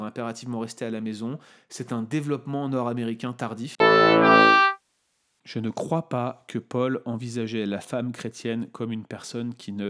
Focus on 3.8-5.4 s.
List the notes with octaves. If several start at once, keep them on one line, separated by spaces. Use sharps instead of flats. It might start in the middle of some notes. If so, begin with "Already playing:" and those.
Already playing: A1 A2 E3 A4
G4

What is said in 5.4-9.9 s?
Je ne crois pas que Paul envisageait la femme chrétienne comme une personne qui ne